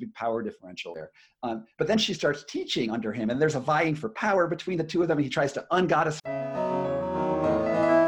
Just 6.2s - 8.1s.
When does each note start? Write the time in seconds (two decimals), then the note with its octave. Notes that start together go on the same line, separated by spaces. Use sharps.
6.25 C#3 E5
6.40 B3
6.55 F#3 D#5
6.69 C#3
6.84 E2 C#5
6.99 F#3
7.14 D#3
7.28 E2
7.43 A2 D#5
7.58 B3
7.66 E5
7.72 E3 D#5
7.83 E4 E5